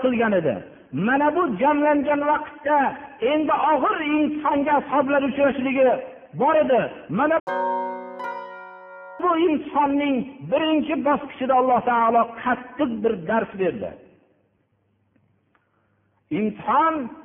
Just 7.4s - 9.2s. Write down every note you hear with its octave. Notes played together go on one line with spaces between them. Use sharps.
F#3 B3 C5
A#4 B5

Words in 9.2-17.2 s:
bu imtihonning birinchi bosqichida alloh taolo qattiq bir dars berdi. Imtihon